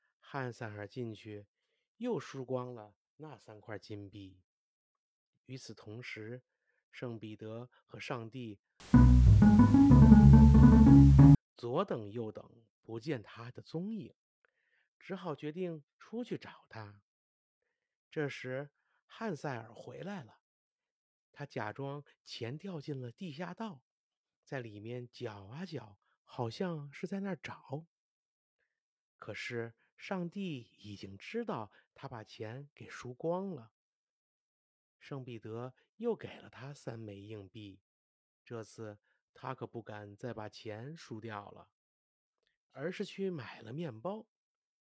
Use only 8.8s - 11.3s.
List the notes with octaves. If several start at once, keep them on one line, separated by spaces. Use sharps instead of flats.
B1 B3
G#1
G#3
G#1 B3
C#4
C#2 B3
A3
G#3
C#2
A3
C#2 A3
B3
A3
C#2 C#4
D3 C#4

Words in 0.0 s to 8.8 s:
汉塞尔进去，又输光了那三块金币。与此同时，圣彼得和上帝